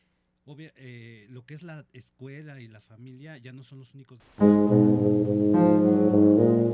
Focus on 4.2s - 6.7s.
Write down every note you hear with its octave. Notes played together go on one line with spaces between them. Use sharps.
G#2 G#3
G#2 B2
G#2
G#2
F3
F#3
G#2
A#2 G#3